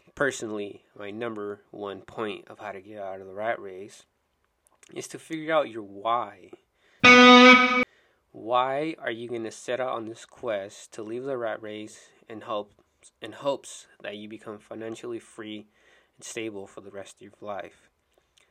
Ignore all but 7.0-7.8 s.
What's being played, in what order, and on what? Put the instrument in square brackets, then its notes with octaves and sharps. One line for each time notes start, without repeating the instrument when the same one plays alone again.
[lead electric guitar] B3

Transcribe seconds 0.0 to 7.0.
personally my number one point of how to get out of the rat race, is to figure out your why.